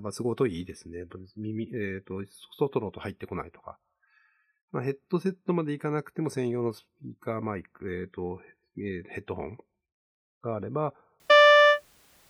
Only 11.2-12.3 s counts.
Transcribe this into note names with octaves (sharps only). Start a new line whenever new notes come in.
D5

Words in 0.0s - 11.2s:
まあ、すごい音いいですね。耳、えっ、ー、と、外の音入ってこないとか。まあ、ヘッドセットまでいかなくても専用のスピーカーマイク、えっ、ー、と、えー、ヘッドホンがあれば、